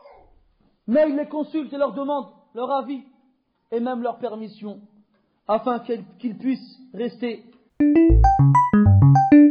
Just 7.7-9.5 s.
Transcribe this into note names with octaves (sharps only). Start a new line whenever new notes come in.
D4
E4
A1
G5
C#3
B5
G#3
G2
C#3
G5
D4